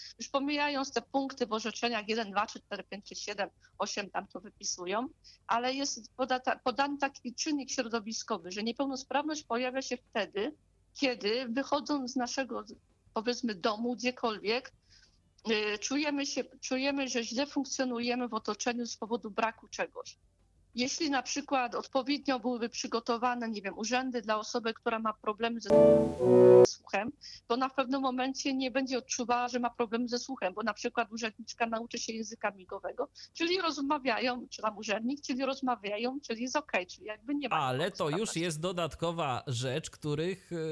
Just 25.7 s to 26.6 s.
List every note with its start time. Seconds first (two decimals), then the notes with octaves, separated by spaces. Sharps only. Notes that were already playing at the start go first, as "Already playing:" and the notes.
Already playing: E2 D3 A3 A4 D5
26.20 B2 F#3 B3 F#4 B4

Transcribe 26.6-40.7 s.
słuchem, to na pewnym momencie nie będzie odczuwała, że ma problemy ze słuchem, bo na przykład urzędniczka nauczy się języka migowego, czyli rozmawiają, czy tam urzędnik, czyli rozmawiają, czyli jest okej, okay, czyli jakby nie ma. Ale to już jest dodatkowa rzecz, których,